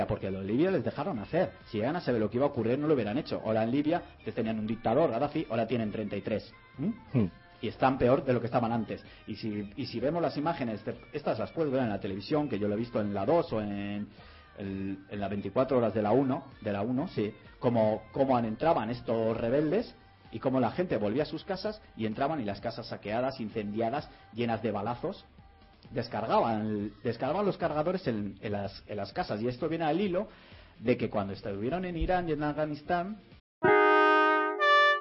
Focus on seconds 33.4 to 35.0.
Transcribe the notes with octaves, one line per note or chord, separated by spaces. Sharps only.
D#4 F#4 G#4
D5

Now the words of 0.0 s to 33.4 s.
porque los libios les dejaron hacer. Si llegan a saber lo que iba a ocurrir, no lo hubieran hecho. Ahora en Libia que tenían un dictador, Gaddafi, ahora tienen 33. ¿Mm? Hmm. y están peor de lo que estaban antes. Y si, y si vemos las imágenes, de- estas las puedes ver en la televisión, que yo lo he visto en la 2 o en, el- en las 24 horas de la 1, de la 1, sí, como, como entraban estos rebeldes y cómo la gente volvía a sus casas y entraban y las casas saqueadas, incendiadas, llenas de balazos, descargaban, descargaban los cargadores en, en las, en las casas. Y esto viene al hilo de que cuando estuvieron en Irán y en Afganistán,